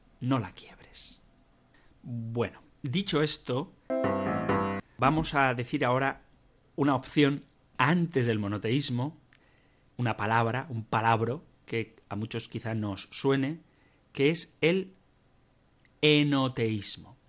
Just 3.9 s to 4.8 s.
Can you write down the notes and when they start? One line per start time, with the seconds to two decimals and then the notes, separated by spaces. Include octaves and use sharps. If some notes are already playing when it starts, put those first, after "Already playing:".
Already playing: C4 E4
4.04 G2
4.26 A1
4.49 G2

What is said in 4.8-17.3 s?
vamos a decir ahora una opción antes del monoteísmo, una palabra, un palabro que a muchos quizá nos suene, que es el enoteísmo.